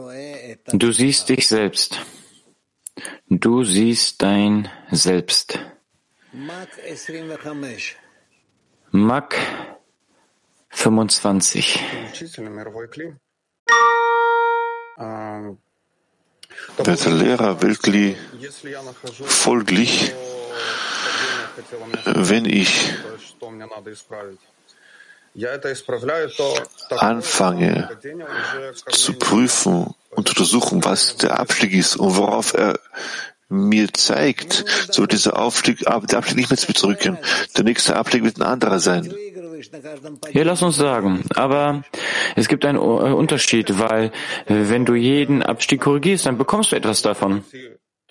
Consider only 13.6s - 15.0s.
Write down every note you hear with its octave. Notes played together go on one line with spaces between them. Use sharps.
A#4 D6 A#6